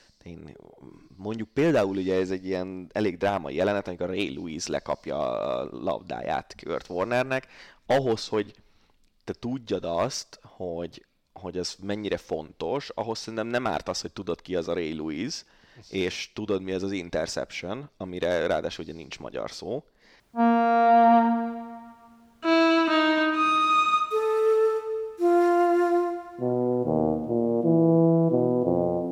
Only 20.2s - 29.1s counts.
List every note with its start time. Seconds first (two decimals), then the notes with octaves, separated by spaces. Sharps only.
20.36 A#3
22.44 E4
22.90 D#4
23.36 D#6
24.12 A4
25.19 F4
26.41 B2
26.85 D#2
27.28 A#2
27.64 E3
28.32 B2
28.64 F2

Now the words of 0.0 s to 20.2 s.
én mondjuk például ugye ez egy ilyen elég drámai jelenet, amikor Ray Lewis lekapja a labdáját Kurt Warnernek, ahhoz, hogy te tudjad azt, hogy, hogy ez mennyire fontos, ahhoz szerintem nem árt az, hogy tudod ki az a Ray Lewis, és tudod mi az az interception, amire ráadásul ugye nincs magyar szó,